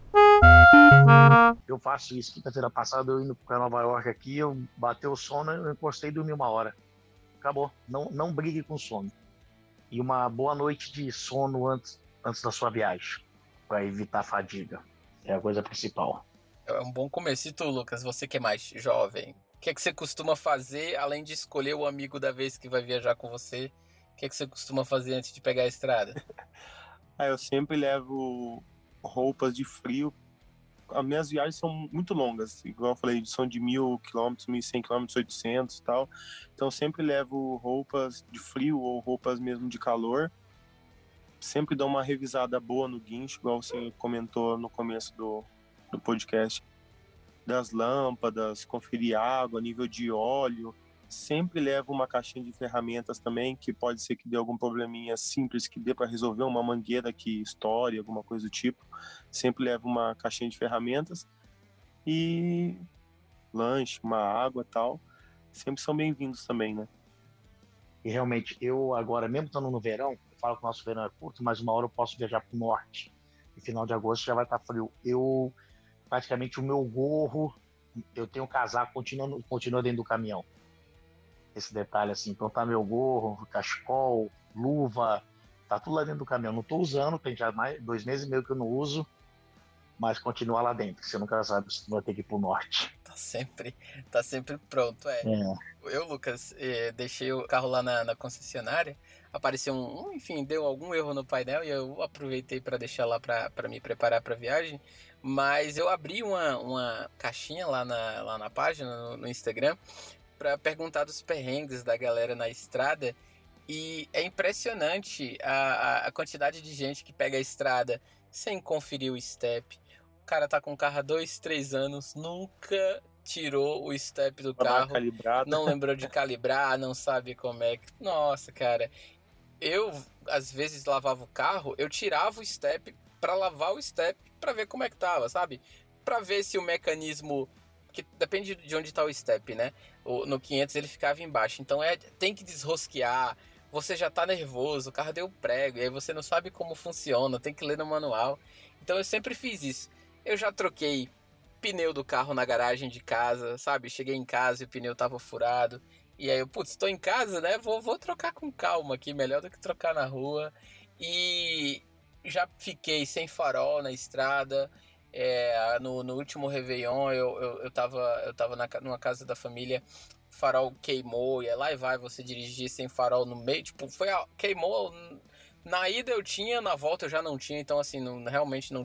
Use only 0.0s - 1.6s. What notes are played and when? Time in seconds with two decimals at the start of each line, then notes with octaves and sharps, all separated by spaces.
0.15 G#4
0.42 E2 F5
0.73 D4
0.91 C#3
1.07 A#3
1.29 A#3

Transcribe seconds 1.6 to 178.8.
Eu faço isso. Quinta-feira passada, eu indo para Nova York aqui, eu bateu o sono, eu encostei e dormi uma hora. Acabou. Não, não brigue com o sono. E uma boa noite de sono antes, antes da sua viagem, para evitar fadiga. É a coisa principal. É um bom começo. E tu, Lucas, você que é mais jovem, o que é que você costuma fazer, além de escolher o amigo da vez que vai viajar com você? O que é que você costuma fazer antes de pegar a estrada? ah, eu sempre levo roupas de frio. As minhas viagens são muito longas, igual eu falei, são de mil quilômetros, mil cem quilômetros, oitocentos e tal. Então sempre levo roupas de frio ou roupas mesmo de calor. Sempre dou uma revisada boa no guincho, igual você comentou no começo do, do podcast, das lâmpadas, conferir água, nível de óleo. Sempre levo uma caixinha de ferramentas também, que pode ser que dê algum probleminha simples que dê para resolver, uma mangueira que estoure, alguma coisa do tipo. Sempre levo uma caixinha de ferramentas e lanche, uma água tal. Sempre são bem-vindos também, né? E realmente, eu agora, mesmo estando no verão, eu falo que o nosso verão é curto, mas uma hora eu posso viajar para o norte. E final de agosto já vai estar frio. Eu praticamente o meu gorro, eu tenho casaco continua, continua dentro do caminhão. Esse detalhe assim, então tá meu gorro, cachecol, luva, tá tudo lá dentro do caminhão. Não tô usando, tem já mais dois meses e meio que eu não uso, mas continua lá dentro. Você nunca sabe se vai ter que ir pro norte. Tá sempre, tá sempre pronto, é. é. Eu, Lucas, eh, deixei o carro lá na, na concessionária, apareceu um, enfim, deu algum erro no painel e eu aproveitei para deixar lá para me preparar para viagem. Mas eu abri uma, uma caixinha lá na, lá na página, no, no Instagram, para perguntar dos perrengues da galera na estrada. E é impressionante a, a quantidade de gente que pega a estrada sem conferir o step. O cara tá com o carro há dois, três anos, nunca tirou o step do carro, não lembrou de calibrar, não sabe como é que. Nossa, cara. Eu, às vezes, lavava o carro, eu tirava o step para lavar o step para ver como é que tava, sabe? Para ver se o mecanismo que depende de onde tá o step, né? O, no 500 ele ficava embaixo, então é tem que desrosquear. Você já tá nervoso, o carro deu prego, e aí você não sabe como funciona, tem que ler no manual. Então eu sempre fiz isso. Eu já troquei pneu do carro na garagem de casa, sabe? Cheguei em casa e o pneu tava furado. E aí eu, putz, estou em casa, né? Vou, vou trocar com calma aqui, melhor do que trocar na rua. E já fiquei sem farol na estrada. É, no, no, último Réveillon eu, eu, eu tava, eu tava na, numa casa da família, farol queimou, e é lá e vai você dirigir sem farol no meio, tipo, foi queimou. Na ida eu tinha, na volta eu já não tinha, então assim, não, realmente não